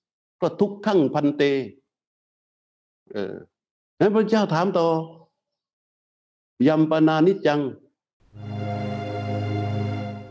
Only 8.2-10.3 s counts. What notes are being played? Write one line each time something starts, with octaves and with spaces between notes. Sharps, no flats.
G#2 C3 F5